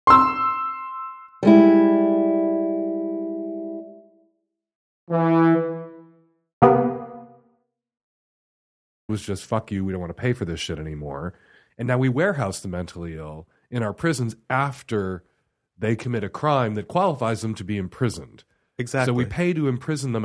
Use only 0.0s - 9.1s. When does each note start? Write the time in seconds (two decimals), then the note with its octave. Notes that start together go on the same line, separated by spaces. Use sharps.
0.07 C6 E6
1.43 G3 G#3 E4
5.10 E3
6.62 C3 A#3 B3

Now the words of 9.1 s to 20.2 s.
was just fuck you. We don't want to pay for this shit anymore. And now we warehouse the mentally ill in our prisons after they commit a crime that qualifies them to be imprisoned. Exactly. So we pay to imprison them